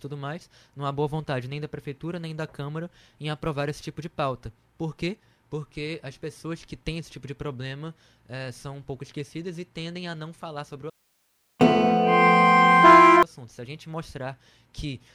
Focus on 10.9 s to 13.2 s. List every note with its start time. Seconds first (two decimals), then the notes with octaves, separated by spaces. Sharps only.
11.61 F3 A3 B3
12.09 G5 C6
12.83 E4 F4